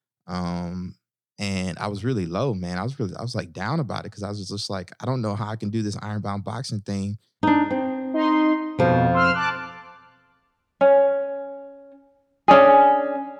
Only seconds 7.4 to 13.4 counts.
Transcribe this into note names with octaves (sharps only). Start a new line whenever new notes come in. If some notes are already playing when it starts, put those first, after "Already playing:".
D4 D#4
C4
D#4 C6
F2 B2 F3
C6 E6 F6
A5 D6 F#6
C#4
C#4 D4 G#4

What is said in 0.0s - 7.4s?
Um, and I was really low, man. I was really, I was like down about it because I was just like, I don't know how I can do this ironbound boxing thing,